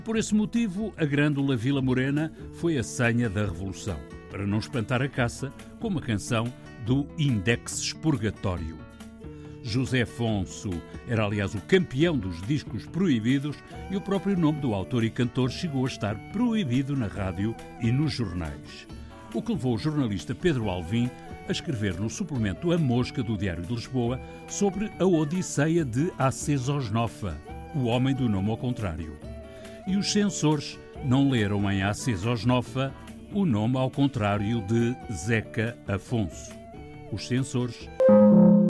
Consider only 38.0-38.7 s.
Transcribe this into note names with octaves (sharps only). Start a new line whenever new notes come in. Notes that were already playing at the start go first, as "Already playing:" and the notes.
Already playing: C5
G#3
F3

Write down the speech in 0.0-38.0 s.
por esse motivo a grândula Vila Morena foi a senha da Revolução, para não espantar a caça, com uma canção do Index Expurgatório. José Afonso era, aliás, o campeão dos discos proibidos e o próprio nome do autor e cantor chegou a estar proibido na rádio e nos jornais. O que levou o jornalista Pedro Alvim a escrever no suplemento A Mosca do Diário de Lisboa sobre a Odisseia de Acés Osnofa, o homem do nome ao contrário. E os censores não leram em Acés Osnofa o nome ao contrário de Zeca Afonso. Os censores,